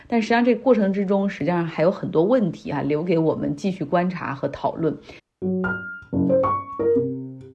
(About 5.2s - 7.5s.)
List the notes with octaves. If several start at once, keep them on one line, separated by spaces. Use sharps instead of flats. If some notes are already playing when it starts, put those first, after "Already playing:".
F#3
F6
F#1
C5
C#6
A#4
C3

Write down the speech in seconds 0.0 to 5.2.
但实际上这过程之中，实际上还有很多问题啊，留给我们继续观察和讨论。